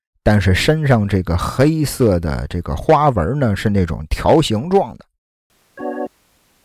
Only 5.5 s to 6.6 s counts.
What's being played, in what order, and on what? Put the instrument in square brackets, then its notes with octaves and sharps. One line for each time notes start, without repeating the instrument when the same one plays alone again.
[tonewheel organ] B3 D4 F#4 C#5